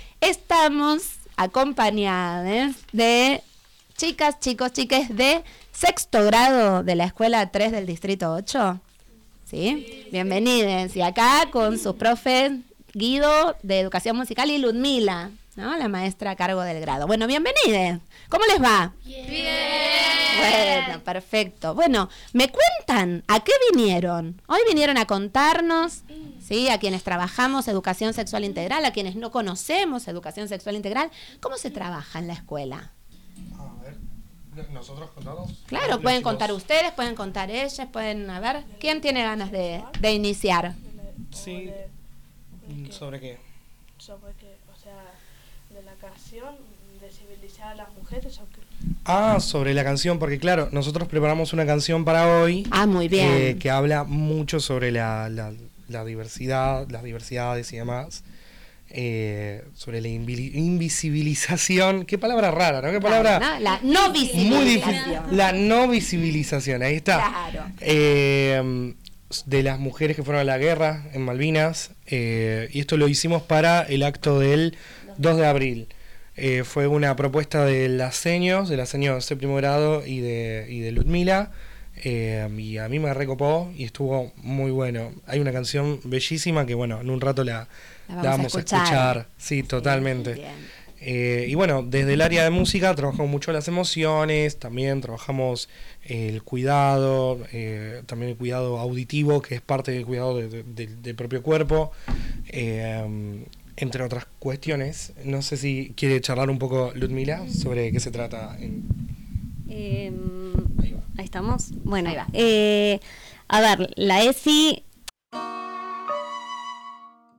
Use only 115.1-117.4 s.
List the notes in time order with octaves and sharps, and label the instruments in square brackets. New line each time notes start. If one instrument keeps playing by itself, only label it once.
[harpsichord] A#3 D#4 [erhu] F#4 [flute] C#6
[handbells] D5 D#6 [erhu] B5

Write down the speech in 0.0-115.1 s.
estamos acompañadas de chicas, chicos, chiques de sexto grado de la escuela 3 del distrito 8. ¿Sí? Bienvenidos. Y acá con sus profes Guido de Educación Musical y Ludmila, ¿no? La maestra a cargo del grado. Bueno, bienvenidos. ¿Cómo les va? Bien. Bueno, perfecto. Bueno, ¿me cuentan a qué vinieron? Hoy vinieron a contarnos, ¿sí? A quienes trabajamos educación sexual integral, a quienes no conocemos educación sexual integral, ¿cómo se trabaja en la escuela? A ver, nosotros contamos. Claro, pueden contar ustedes, pueden contar ellas, pueden, a ver, ¿quién tiene ganas de, de iniciar? Sí. ¿Sobre qué? Sobre que, o sea, de la canción de civilizar a las mujeres o qué? Ah, sobre la canción, porque claro, nosotros preparamos una canción para hoy. Ah, muy bien. eh, que habla mucho sobre la, la- la diversidad, las diversidades y demás. Eh, sobre la invisibilización. Qué palabra rara, ¿no? Qué palabra. La no visibilización. La no visibilización, ahí está. Claro. Eh, de las mujeres que fueron a la guerra en Malvinas. Eh, y esto lo hicimos para el acto del 2 de abril. fue una propuesta de las seños, de la señora de séptimo grado y de, y de Ludmila. y a mí me recopó y estuvo muy bueno. Hay una canción bellísima que, bueno, en un rato la, la vamos, a, escuchar. Sí, totalmente. Eh, y bueno, desde el área de música trabajamos mucho las emociones, también trabajamos el cuidado, eh, también el cuidado auditivo, que es parte del cuidado del propio cuerpo, eh, entre otras cuestiones. No sé si quiere charlar un poco Ludmila sobre qué se trata. En... Em, ahí, estamos. Bueno, a ver, la ESI